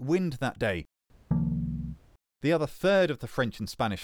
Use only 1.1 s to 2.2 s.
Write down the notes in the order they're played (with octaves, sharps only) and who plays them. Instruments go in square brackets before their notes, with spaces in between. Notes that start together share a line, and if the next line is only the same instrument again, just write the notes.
[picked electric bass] C2 D#3 F3 A#3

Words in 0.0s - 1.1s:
wind that day,